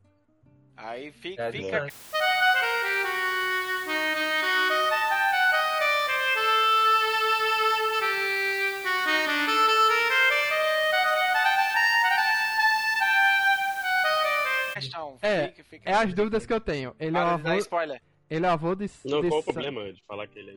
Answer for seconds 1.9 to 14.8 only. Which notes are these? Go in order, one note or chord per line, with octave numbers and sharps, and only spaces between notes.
D#5
F#5
F#5
C5
A#4
G4
F#4
D#4
D#4
F#4
D#5
A5
G5
F#5
D#5
D5
C5
A4
A4
G4
F#4
D#4
D4
A4
A4
A#4
C5
D5
D#5
F#5
D#5
F#5
A5
G5
A5
A#5
F#5
G5
A5
A5
A5
G5
F#5
D#5
D5
C5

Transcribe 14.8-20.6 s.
questão. É, fica, fica É as dúvidas que eu tenho. Ele é o de avô, dar spoiler. ele é o avô de, Não, de qual o problema de falar que ele é